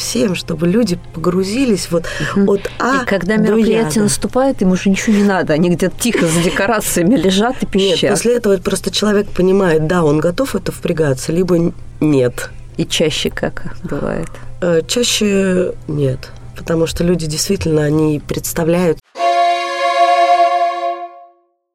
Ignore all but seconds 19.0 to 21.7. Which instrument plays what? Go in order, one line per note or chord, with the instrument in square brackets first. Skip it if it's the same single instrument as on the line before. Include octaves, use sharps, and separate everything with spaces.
[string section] F4 C#5 [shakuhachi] F5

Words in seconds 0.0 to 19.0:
всем, чтобы люди погрузились вот угу. от А И когда мероприятие наступает, им уже ничего не надо, они где-то тихо за декорациями лежат и пищат. Нет, после этого просто человек понимает, да, он готов это впрягаться, либо нет. И чаще как бывает? Э, чаще нет потому что люди действительно, они представляют